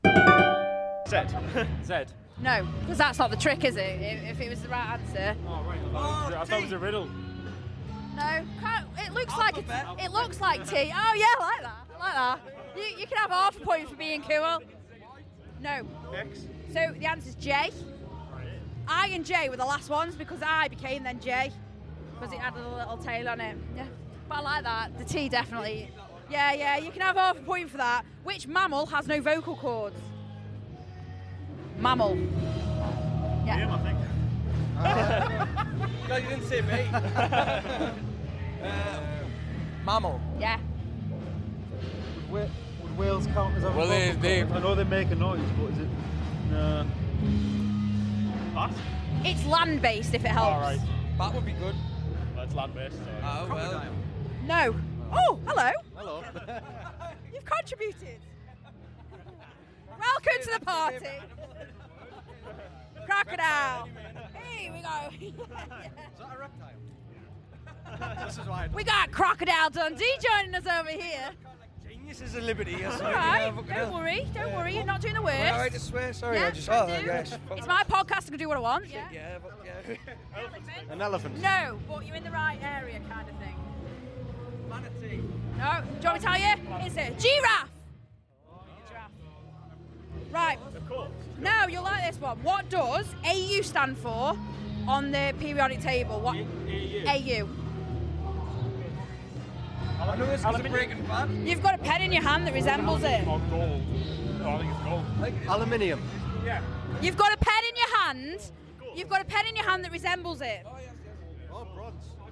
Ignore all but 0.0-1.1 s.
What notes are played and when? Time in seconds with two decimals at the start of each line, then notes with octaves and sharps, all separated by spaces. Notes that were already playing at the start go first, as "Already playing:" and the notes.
0.05 G5
0.16 F#5
0.27 D5
0.38 G5